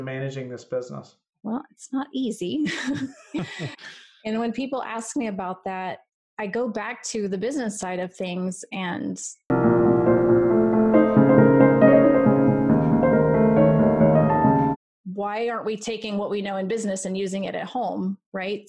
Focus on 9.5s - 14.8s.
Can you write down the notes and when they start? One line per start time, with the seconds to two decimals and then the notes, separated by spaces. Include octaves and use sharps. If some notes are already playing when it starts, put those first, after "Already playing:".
Already playing: C2 F3 A#4
9.63 A#2
9.85 C2
10.06 A#2 C5
10.29 A#2
10.50 A3
10.73 A3
10.94 D#4 C5
11.16 C#3
11.29 C5
11.38 C#3 A#4
11.60 C#3 C5
11.81 C#3 D#5
11.87 C#5
11.93 D#5
12.04 D#4 C#5
12.14 C5
12.26 C#3
12.48 C#3
12.69 D#2
12.91 D#2
13.03 C5
13.12 D#2 A#4
13.34 A3
13.56 D#3 C#5
13.79 D#2
14.00 D#2 C#5
14.15 D#5
14.23 D#2
14.30 A5
14.44 C#3